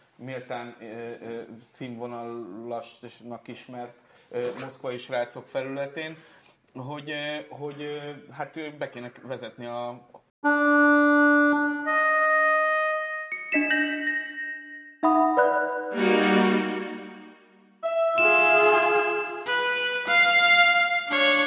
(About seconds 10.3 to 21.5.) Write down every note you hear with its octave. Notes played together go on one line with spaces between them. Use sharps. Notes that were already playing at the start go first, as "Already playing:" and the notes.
D4
D#5
C#7
D4 D#5 B6 E7
G6 A#6 F#7
A#6
D#4 E5 F#5 B5 D#6
B4 D5 B5 F#6
G3 A#3 D#4 F#4
E5
F4 G#4 E7
B4
F5
D4 C#5